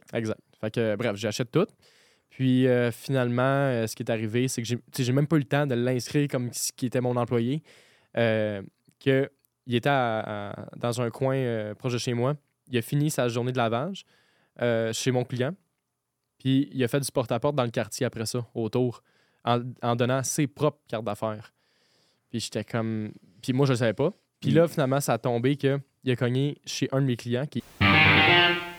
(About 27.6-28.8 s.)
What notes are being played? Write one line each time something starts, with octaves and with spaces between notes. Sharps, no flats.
G2
D#3
G2
D#3
F3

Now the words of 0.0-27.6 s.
Exact. Fait que, bref, j'achète tout. Puis euh, finalement, euh, ce qui est arrivé, c'est que j'ai même pas eu le temps de l'inscrire comme ce qui était mon employé. Euh, que il était à- à- dans un coin euh, proche de chez moi. Il a fini sa journée de lavage chez mon client. Puis il a fait du porte-à-porte dans le quartier après ça, autour, en, en donnant ses propres cartes d'affaires. Puis j'étais comme. Puis moi, je le savais pas. Puis Mm. là, finalement, ça a tombé que il a cogné chez un de mes clients qui